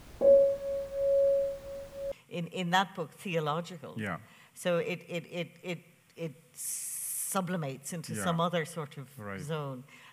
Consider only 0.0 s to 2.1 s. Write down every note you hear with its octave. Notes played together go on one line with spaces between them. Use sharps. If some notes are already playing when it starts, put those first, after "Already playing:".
C#5